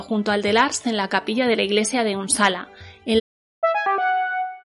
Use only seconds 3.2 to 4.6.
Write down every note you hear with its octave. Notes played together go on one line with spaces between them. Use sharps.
E5
G#5
G4
F#5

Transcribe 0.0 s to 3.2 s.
junto al de Lars en la capilla de la iglesia de Unsala, en